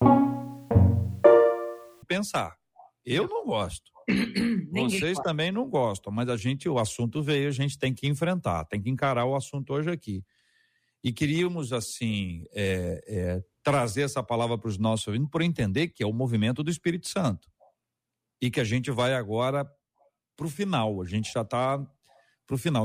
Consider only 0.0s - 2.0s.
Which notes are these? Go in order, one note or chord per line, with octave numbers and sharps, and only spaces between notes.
B2 C#4
F#2 A#2
F4 A#4 D5